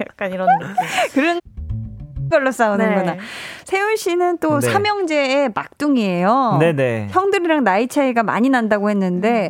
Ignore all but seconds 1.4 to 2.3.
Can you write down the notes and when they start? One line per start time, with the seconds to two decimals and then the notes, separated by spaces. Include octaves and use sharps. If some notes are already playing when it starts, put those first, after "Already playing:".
1.45 G#2
1.57 D#2
1.69 A2
1.85 G#1
2.00 D3
2.16 C#3